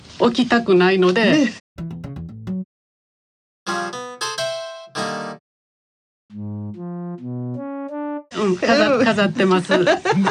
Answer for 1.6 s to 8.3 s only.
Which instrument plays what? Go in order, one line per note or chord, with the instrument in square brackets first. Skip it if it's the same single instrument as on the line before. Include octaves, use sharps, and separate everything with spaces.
[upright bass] E3
E2
C#3
E2
A1
F#3
[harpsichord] C#3 F3 G3 C4 C#4
B3
G#4 A4 C5 G#5 C6
C5 E5 F#5 G5 C6
D3 D#3 G3 A#3 D#4
[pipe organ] G#2
F3
B2
C#4
D4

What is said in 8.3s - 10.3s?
うん、飾飾ってます。